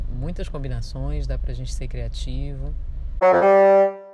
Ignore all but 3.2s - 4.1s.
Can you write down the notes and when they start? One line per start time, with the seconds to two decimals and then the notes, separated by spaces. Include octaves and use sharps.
3.22 F#3
3.32 F2
3.42 G3